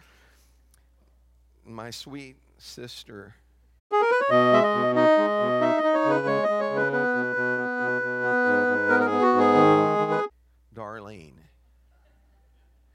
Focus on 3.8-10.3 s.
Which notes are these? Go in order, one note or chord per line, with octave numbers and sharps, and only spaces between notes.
G#4
A#4
B4
C#5
B2 D#5
G#3 E5
D#5
B2
D#4 D#5
G#3
B2
D#4 E5
D#5
D#4
C#5
C#3
B4
G#3 C#5
D#5
G#3
C#5
C#3
B4
B3 B4
B2
B2
B3
B2
B2
B3
G#2
G#2
B3 A#4
A#4
G#4
B3
F#4
G#2
G#4
D#3
G#3
D#3
B4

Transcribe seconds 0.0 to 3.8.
my sweet sister,